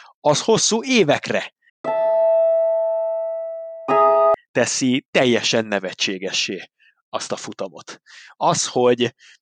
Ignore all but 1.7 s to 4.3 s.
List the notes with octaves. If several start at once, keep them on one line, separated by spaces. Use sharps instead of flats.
E5 A5
G#4 E5 A#5 D#6